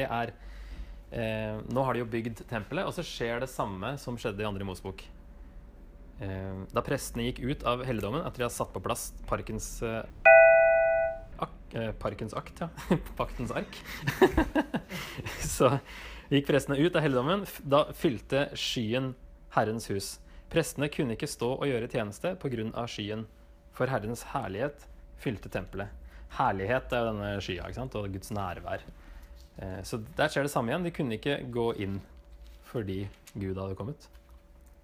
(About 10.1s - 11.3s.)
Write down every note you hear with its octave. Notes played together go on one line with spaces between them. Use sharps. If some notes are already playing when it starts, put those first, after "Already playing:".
E5 G5 F#6 B6 D#7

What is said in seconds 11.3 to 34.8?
ak, eh, parkens akt, ja. paktens ark, så gikk prestene ut av helligdommen. Da fylte skyen Herrens hus. Prestene kunne ikke stå og gjøre tjeneste pga. skyen, for Herrens herlighet fylte tempelet. herlighet er jo denne skya, og Guds nærvær. Eh, så der skjer det samme igjen. De kunne ikke gå inn fordi Gud hadde kommet.